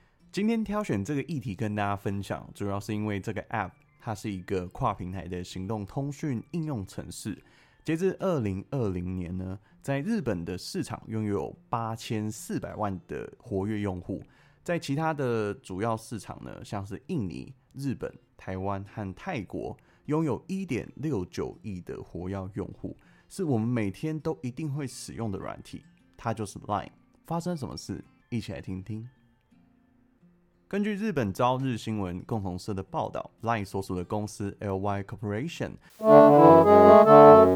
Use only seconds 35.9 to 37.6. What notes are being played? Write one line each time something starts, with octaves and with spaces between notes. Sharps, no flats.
A3
D3 D4
D3
D4
E3 E4
F#2
F#2 G#3 G#4
A3
D3 A3 A4
F#2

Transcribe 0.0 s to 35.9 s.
今天挑选这个议题跟大家分享，主要是因为这个 App 它是一个跨平台的行动通讯应用程式。截至二零二零年呢，在日本的市场拥有八千四百万的活跃用户，在其他的主要市场呢，像是印尼、日本、台湾和泰国，拥有一点六九亿的活跃用户，是我们每天都一定会使用的软体，它就是 Line。发生什么事？一起来听听。根据日本朝日新闻共同社的报道，LINE 所属的公司 LY Corporation